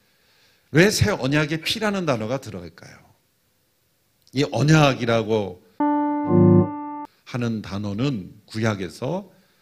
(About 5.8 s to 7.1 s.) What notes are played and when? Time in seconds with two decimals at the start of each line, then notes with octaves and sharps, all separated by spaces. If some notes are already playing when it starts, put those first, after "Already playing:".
Already playing: D4
6.27 G#2 D#3 F#3 B3 F4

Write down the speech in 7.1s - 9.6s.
하는 단어는 구약에서